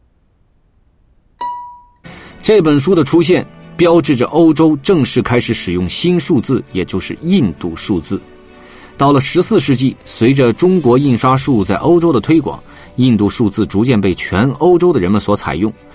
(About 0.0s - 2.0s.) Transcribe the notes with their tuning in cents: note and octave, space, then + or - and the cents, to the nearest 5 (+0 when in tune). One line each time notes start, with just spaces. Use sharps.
B5 -25